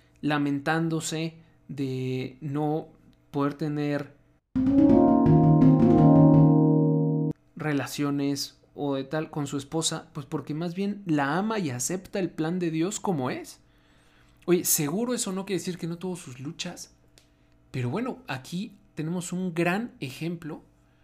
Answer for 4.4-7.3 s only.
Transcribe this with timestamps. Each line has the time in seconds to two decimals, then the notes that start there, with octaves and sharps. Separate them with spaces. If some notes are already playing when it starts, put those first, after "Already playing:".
4.56 C4
4.66 C#4
4.78 D#4
4.89 A#3 F4
5.08 A#3
5.26 D#3 F4
5.44 D#3
5.61 D#3 C4
5.80 A#3 F4
5.90 D#4
5.98 D#3 C#4
6.16 D#3
6.34 D#3